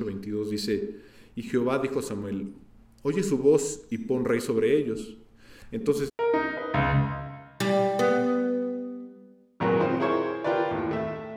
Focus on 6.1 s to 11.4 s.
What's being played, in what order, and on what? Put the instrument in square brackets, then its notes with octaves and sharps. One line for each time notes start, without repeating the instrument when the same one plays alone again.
[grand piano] A#4
D#4
B4
C#2
[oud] G3
B3
[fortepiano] G#1 A#2 F#3 A#3 B4 F#6
C4 D#4 F4 C5
E4 G#4 A#4 C5 C#5 C#6
F4 G4 A#4 B4 D5
D#2 A2
A3 E5